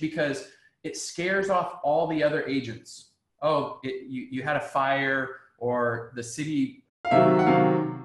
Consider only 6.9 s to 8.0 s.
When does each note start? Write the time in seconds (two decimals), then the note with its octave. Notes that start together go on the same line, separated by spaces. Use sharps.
7.05 F5
7.11 C3 D#3 F#3 E5
7.39 F#5
7.46 C3 D#3 F#3 F5